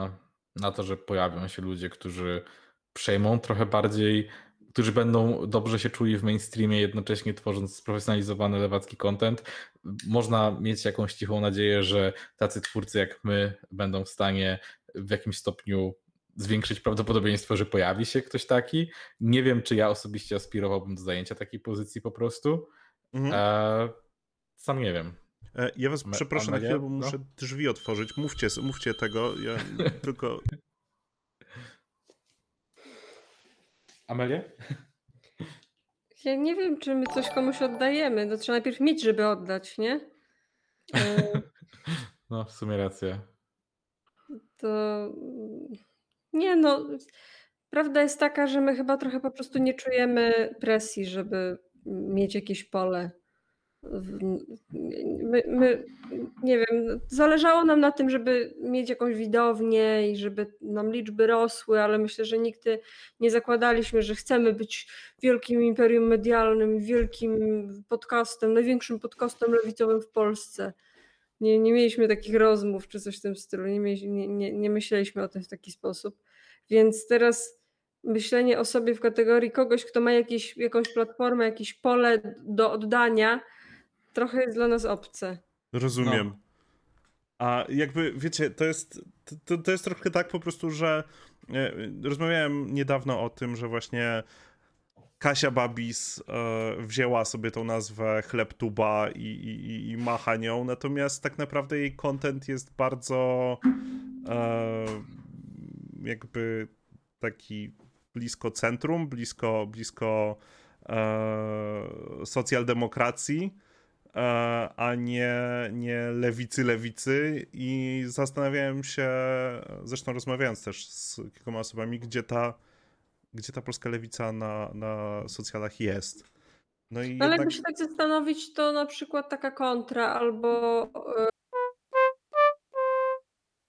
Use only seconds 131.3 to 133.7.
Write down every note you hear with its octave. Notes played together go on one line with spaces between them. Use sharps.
B4
C5
D5
C5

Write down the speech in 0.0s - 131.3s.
na to, że pojawią się ludzie, którzy przejmą trochę bardziej którzy będą dobrze się czuli w mainstreamie, jednocześnie tworząc sprofesjonalizowany lewacki content. Można mieć jakąś cichą nadzieję, że tacy twórcy jak my będą w stanie w jakimś stopniu zwiększyć prawdopodobieństwo, że pojawi się ktoś taki. Nie wiem, czy ja osobiście aspirowałbym do zajęcia takiej pozycji po prostu. Mhm. E, sam nie wiem. E, ja was przepraszam na chwilę, bo no? muszę drzwi otworzyć. Mówcie, mówcie tego. Ja tylko Amelia? Ja nie wiem, czy my coś komuś oddajemy. To trzeba najpierw mieć, żeby oddać, nie? E, no, w sumie racja. To nie no. Prawda jest taka, że my chyba trochę po prostu nie czujemy presji, żeby mieć jakieś pole My, my, nie wiem, zależało nam na tym, żeby mieć jakąś widownię i żeby nam liczby rosły, ale myślę, że nigdy nie zakładaliśmy, że chcemy być wielkim imperium medialnym, wielkim podcastem, największym podcastem lewicowym w Polsce. Nie, nie mieliśmy takich rozmów czy coś w tym stylu, nie, mieliśmy, nie, nie, nie myśleliśmy o tym w taki sposób. Więc teraz myślenie o sobie w kategorii kogoś, kto ma jakieś, jakąś platformę, jakieś pole do oddania, trochę jest dla nas obce. Rozumiem. No. A jakby, wiecie, to jest, to, to jest trochę tak po prostu, że e, rozmawiałem niedawno o tym, że właśnie Kasia Babis e, wzięła sobie tą nazwę Chlebtuba i, i, i macha nią, natomiast tak naprawdę jej content jest bardzo e, jakby taki blisko centrum, blisko, blisko e, socjaldemokracji a nie, nie lewicy, lewicy i zastanawiałem się, zresztą rozmawiając też z kilkoma osobami, gdzie ta, gdzie ta polska lewica na, na socjalach jest. No, i no ale jakby się tak zastanowić, to na przykład taka kontra albo